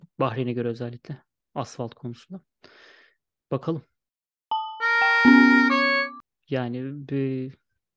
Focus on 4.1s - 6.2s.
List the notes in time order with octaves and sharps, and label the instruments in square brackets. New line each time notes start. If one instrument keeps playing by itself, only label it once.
[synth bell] A5
[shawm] A#4
[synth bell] G5
B3 C#4
[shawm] C#5 [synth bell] D6